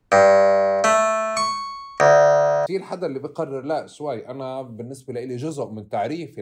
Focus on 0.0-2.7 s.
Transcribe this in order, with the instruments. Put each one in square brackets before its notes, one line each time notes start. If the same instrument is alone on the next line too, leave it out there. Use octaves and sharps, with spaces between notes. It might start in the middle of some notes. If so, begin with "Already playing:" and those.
[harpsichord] G2
A3
C#6
D2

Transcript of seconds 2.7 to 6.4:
في الحدا اللي بقرر لا شوي أنا بالنسبة لي جزء من تعريفي